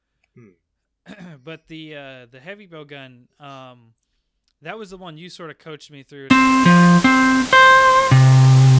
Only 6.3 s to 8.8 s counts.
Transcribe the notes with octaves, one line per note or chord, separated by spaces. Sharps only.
C4
F3
C4
C5
C3